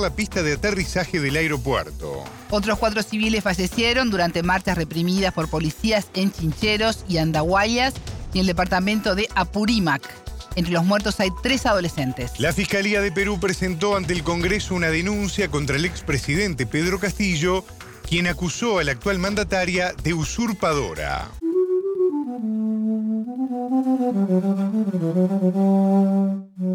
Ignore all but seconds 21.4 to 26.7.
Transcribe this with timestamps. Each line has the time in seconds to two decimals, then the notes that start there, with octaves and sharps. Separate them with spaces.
21.42 E4
21.53 F#4
21.67 F#4
21.82 G4
21.96 F#4
22.11 D4
22.25 B3
22.40 A3
23.26 B3
23.37 C4
23.48 B3
23.70 C4
23.84 C4
23.98 B3
24.13 G3
24.27 F#3
24.41 G3
24.56 G3
24.71 A3
24.85 G3
24.92 F#3
24.99 E3
25.13 F#3
25.28 G3
25.40 F#3
25.52 G3
26.57 F#3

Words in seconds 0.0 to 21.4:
la pista de aterrizaje del aeropuerto. Otros cuatro civiles fallecieron durante marchas reprimidas por policías en Chincheros y Andahuayas y en el departamento de Apurímac. Entre los muertos hay tres adolescentes. La Fiscalía de Perú presentó ante el Congreso una denuncia contra el expresidente Pedro Castillo, quien acusó a la actual mandataria de usurpadora.